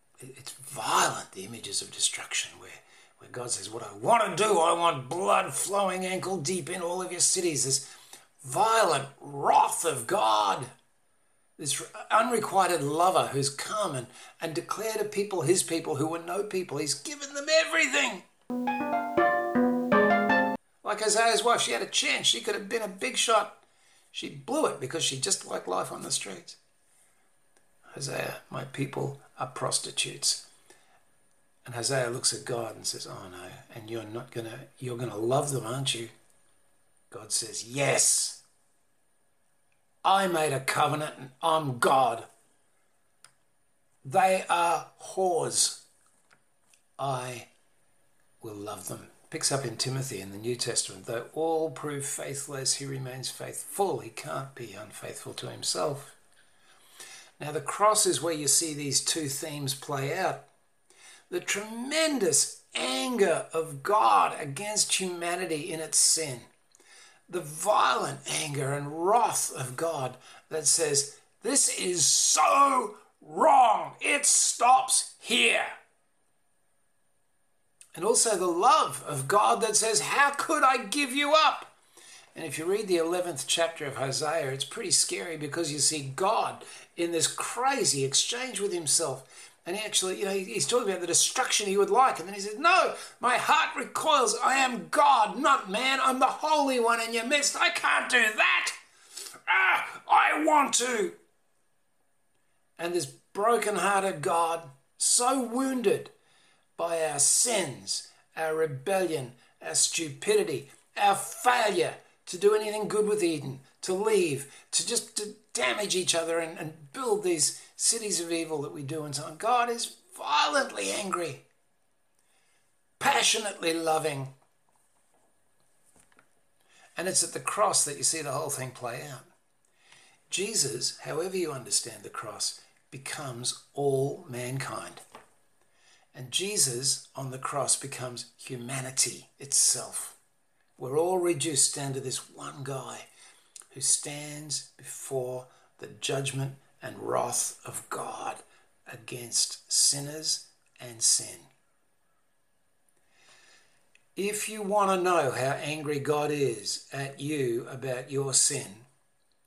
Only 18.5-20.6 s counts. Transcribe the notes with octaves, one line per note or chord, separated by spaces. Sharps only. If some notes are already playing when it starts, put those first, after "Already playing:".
Already playing: B3
G#5
D4
F5
F4 D5
B3
G#3 D5
F5
C4 A5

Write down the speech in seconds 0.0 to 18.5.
it's violent, the images of destruction where, where God says, What I want to do, I want blood flowing ankle deep in all of your cities. This violent wrath of God. This unrequited lover who's come and, and declared to people, his people who were no people, he's given them everything.